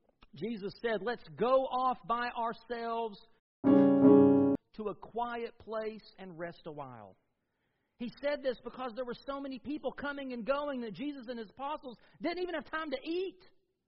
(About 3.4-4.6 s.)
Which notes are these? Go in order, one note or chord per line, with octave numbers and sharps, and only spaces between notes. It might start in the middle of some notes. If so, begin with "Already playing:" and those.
C#3 G3 C#4
C#3 G3 C#4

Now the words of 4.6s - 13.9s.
to a quiet place and rest a while." He said this because there were so many people coming and going that Jesus and his apostles didn't even have time to eat.